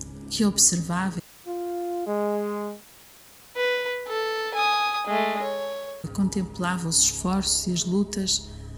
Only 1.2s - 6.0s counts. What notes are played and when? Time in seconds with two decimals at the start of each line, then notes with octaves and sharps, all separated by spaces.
1.46 F4
2.06 G#3
3.56 B4
4.07 A4
4.55 G#5 D#6
5.07 G#3 A3
5.43 C#5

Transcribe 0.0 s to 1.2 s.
que observava